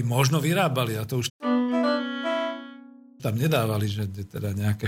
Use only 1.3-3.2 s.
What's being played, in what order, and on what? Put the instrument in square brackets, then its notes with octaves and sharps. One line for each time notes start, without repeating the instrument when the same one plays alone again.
[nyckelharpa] B3 [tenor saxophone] D4
[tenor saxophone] E4
[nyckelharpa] C#4 [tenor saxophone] D4
[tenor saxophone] E4